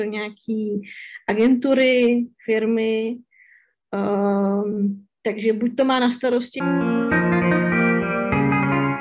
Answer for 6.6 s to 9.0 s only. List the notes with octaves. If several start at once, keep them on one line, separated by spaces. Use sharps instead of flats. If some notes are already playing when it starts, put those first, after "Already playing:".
Already playing: F3 C#4
A#3
F3 D#4
F4
F3
D#4
A#3 G4
G3
C#3 G#4
G#4
C#4
F4